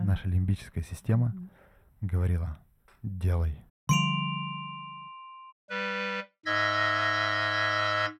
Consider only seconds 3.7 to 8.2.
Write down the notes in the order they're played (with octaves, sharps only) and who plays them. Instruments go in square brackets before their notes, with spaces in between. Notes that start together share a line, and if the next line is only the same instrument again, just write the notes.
[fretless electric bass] D3 F3 G3 [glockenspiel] C6 D7 F7
[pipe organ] G3 B4
G#2 D#5 E5 E6 G#6 A#6